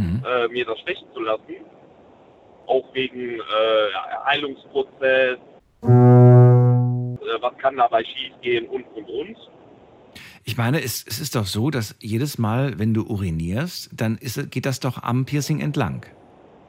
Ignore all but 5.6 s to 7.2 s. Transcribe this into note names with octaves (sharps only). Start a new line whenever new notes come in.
B2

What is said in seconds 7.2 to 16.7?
was kann dabei schiefgehen und, und, und. Ich meine, es, es ist doch so, dass jedes Mal, wenn du urinierst, dann ist, geht das doch am Piercing entlang.